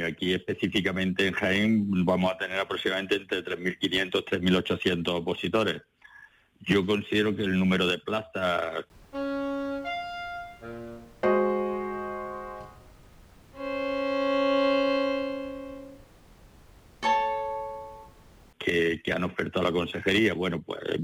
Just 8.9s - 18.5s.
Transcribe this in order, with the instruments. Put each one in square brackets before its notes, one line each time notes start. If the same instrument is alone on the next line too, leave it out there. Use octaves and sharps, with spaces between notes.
[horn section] C#4
F5
A#2
[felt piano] G#3 F#4 C5 D#5
[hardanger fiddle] C#4 C5
[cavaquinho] A4 C#5 A5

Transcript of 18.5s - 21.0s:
que, han ofertado la consejería, bueno, pues